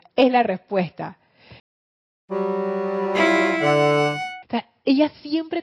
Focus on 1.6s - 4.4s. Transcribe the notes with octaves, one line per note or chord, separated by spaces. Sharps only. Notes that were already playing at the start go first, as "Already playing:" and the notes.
F#3 G3
E4 F4
D3 F#5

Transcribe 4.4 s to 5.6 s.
ella siempre